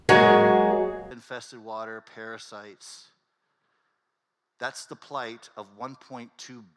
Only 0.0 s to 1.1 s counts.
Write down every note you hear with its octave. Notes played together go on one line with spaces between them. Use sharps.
F#3 G#3 A#3 F#4 G#4